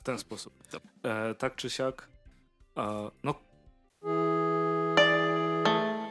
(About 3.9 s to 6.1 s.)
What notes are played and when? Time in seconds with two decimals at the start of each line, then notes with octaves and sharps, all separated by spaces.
4.04 E3 G#4
4.97 D5
5.65 A3